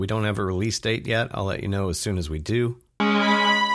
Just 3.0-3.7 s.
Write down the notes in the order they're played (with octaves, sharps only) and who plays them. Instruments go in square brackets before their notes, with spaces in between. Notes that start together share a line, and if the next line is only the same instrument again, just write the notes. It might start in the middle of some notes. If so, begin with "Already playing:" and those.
Already playing: [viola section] G#3 C#4
B5